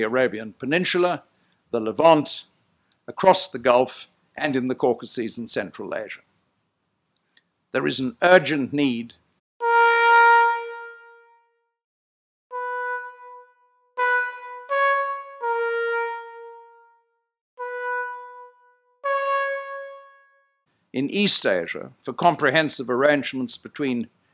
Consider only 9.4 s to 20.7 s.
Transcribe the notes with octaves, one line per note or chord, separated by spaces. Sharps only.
A#4
B4
B4
C#5
A#4
B4
C#5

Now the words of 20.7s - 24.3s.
in East Asia for comprehensive arrangements between